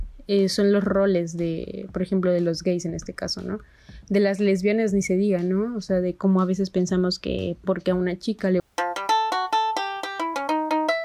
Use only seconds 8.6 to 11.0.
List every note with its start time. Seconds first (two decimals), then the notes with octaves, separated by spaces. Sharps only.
8.78 F3
8.96 G3
9.09 A4
9.32 F#4
9.53 A4
9.77 G4
10.03 G4
10.19 E4
10.36 C#4
10.49 D#4
10.71 D#4
10.88 E5